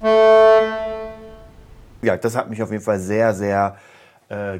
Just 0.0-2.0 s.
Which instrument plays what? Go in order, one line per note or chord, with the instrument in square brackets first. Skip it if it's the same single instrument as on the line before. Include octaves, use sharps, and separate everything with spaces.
[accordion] A3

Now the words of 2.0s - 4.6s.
gesagt, das hat mich auf jeden Fall sehr, sehr äh,